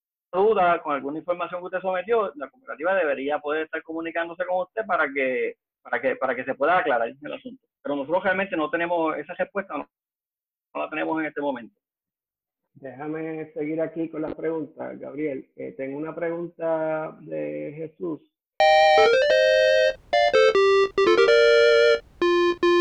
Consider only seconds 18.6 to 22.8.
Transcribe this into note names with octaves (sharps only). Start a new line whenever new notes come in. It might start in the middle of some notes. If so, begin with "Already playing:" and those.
Already playing: D#5 G5
A4
A#4
C5
D5
C5 D#5
D5 F5
A4 C5
G4
G4
F4 A4
G4 A#4
A#4 D5
F4
F4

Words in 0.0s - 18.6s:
duda con alguna información que usted sometió, la cooperativa debería poder estar comunicándose con usted para que para que para que se pueda aclarar el asunto. Pero nosotros realmente no tenemos esa respuesta, no, la tenemos en este momento. déjame seguir aquí con las preguntas, Gabriel. tengo una pregunta de Jesús.